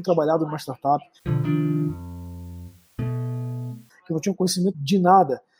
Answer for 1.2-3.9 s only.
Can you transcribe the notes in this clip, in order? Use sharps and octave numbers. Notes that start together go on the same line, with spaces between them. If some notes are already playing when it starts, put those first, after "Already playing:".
B2 D3 F3
C3 D#3 F3 D4
F2
B2 A3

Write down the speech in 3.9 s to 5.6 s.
que não tinham conhecimento de nada.